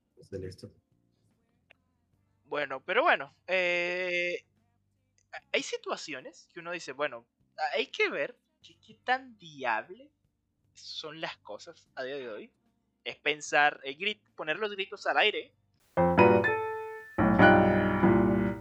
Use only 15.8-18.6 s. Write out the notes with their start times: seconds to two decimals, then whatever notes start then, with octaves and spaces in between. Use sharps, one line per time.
15.97 F2 C5
16.18 G2 A#2 F#4 B4 A#5 D#7
16.44 A4 A6
17.18 B1 A2
17.39 B1 G2 D#4 F4 G5 F#6
18.03 C2 G2 A#2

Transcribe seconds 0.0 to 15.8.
listo. Bueno, pero bueno, eh, hay situaciones que uno dice, bueno, hay que ver qué, tan viable son las cosas a día de hoy. Es pensar, eh, poner los gritos al aire